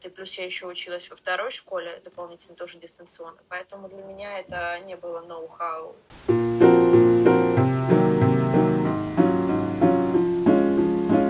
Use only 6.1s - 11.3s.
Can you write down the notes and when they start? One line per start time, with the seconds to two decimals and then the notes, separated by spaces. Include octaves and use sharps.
6.29 A#2
6.60 F3 C4 F#4 A#4
6.93 A#2
7.25 F3 C4 F#4 A#4
7.57 C3
7.88 D#3 F#3 A#3
8.21 C3
8.54 D#3 F#3 A#3
8.85 G#2
9.17 F#3 C#4 F4
9.49 G#2
9.81 F#3 C#4 F4
10.14 F3
10.46 G#3 C#4 F4
10.78 F3
11.09 G#3 C#4 F4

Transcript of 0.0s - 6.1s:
И плюс я еще училась во второй школе, дополнительно тоже дистанционно. Поэтому для меня это не было ноу-хау